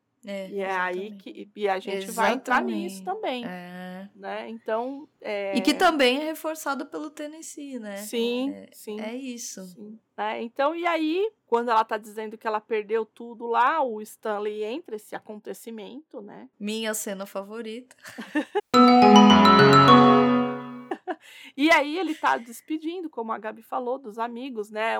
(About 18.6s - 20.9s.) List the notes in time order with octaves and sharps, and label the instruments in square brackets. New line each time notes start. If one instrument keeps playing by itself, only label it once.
[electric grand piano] B3 [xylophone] E6
[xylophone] F#5
[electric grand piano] G#3 [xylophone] G#5
[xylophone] B5
[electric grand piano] F#2 [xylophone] B5
[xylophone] E6
[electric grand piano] C#3 [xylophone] F#6
[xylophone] E6
[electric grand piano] B3 [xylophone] C#6